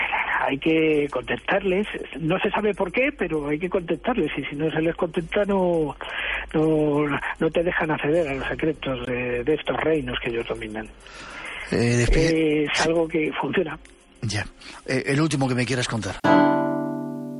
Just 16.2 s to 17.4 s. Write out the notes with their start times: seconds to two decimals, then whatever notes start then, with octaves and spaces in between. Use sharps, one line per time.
16.24 D3 G3 B3 D4 E4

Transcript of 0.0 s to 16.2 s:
hay que contestarles. No se sabe por qué, pero hay que contestarles. Y si no se les contesta, no, no, no te dejan acceder a los secretos de, estos reinos que ellos dominan. Eh, es algo que funciona. Ya. Eh, el último que me quieras contar,